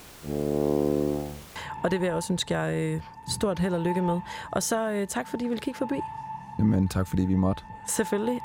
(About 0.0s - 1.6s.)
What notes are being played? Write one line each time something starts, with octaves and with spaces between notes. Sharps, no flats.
D2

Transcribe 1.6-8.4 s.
Og det vil jeg også ønske jer øh, stort held og lykke med. Og så øh, tak, fordi I vil kigge forbi. Jamen, tak fordi vi måtte. Selvfølgelig.